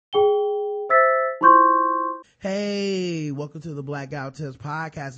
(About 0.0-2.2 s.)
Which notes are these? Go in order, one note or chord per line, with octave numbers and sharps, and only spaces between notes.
G#4 G5 G7
C5 E5 E6 A6 B6
E4 F4 C5 C6 C#6 G6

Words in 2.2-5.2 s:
Hey, welcome to the Black Guy Who Tips podcast.